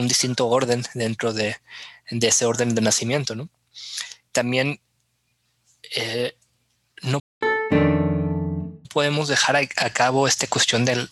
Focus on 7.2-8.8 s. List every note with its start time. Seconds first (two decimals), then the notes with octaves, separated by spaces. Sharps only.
7.42 A4
7.71 F2 D#3 A3 C#4 D4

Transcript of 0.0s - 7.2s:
un distinto orden dentro de, ese orden de nacimiento, ¿no? También eh, no